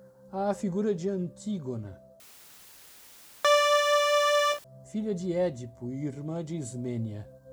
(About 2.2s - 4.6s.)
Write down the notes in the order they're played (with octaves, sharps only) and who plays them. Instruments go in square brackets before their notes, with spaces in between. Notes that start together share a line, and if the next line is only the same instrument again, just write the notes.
[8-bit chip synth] D5